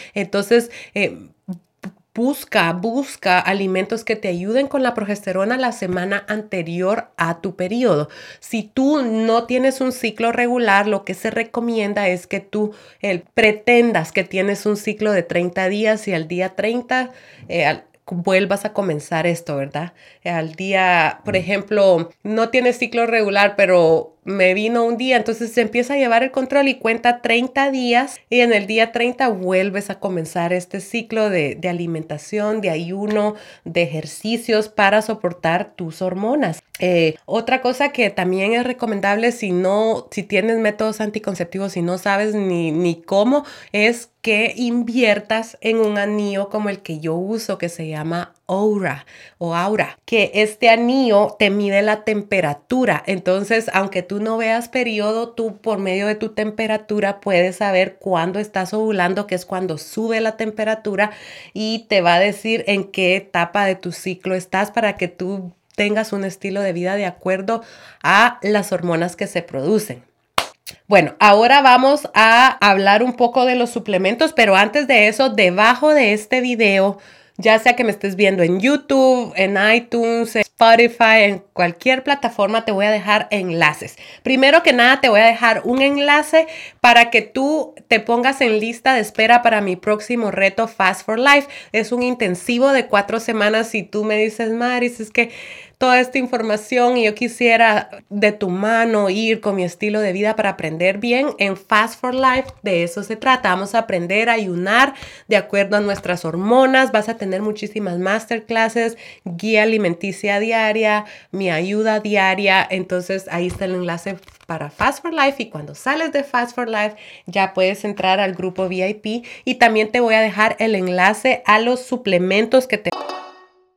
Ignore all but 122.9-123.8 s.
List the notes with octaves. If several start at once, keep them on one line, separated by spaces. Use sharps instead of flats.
F#4
D5
F#4